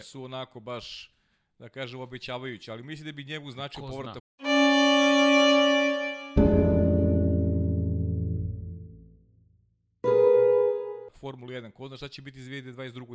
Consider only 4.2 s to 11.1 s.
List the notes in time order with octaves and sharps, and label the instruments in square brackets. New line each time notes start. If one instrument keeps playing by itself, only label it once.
[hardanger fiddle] C#4 D5
[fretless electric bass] A1 F2 G#3 D4
[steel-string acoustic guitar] G#4 A#4 B4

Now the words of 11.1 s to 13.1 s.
u Formulu 1. Ko zna šta će biti iz 2022.